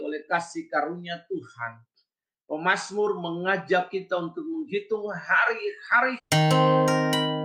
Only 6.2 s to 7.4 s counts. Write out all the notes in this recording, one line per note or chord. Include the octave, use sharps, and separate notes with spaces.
D#3
C4
A#4
B5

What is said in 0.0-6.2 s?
oleh kasih karunia Tuhan, Pemasmur mengajak kita untuk menghitung hari-hari